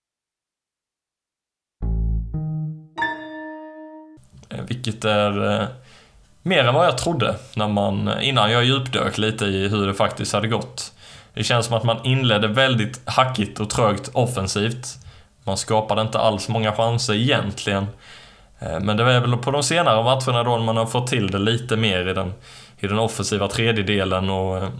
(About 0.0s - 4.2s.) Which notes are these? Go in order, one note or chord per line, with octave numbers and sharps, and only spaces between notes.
A1
D#3
D#4 A#5 A6